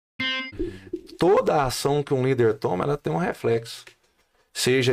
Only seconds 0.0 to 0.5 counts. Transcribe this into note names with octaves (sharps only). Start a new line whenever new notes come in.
C4 C7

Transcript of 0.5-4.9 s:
Toda ação que um líder toma, ela tem um reflexo. Seja